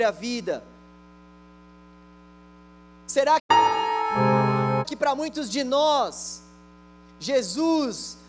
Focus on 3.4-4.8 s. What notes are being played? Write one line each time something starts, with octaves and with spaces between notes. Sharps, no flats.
A4 G#5 A#5
C3 G#3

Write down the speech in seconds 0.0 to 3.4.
a vida? Será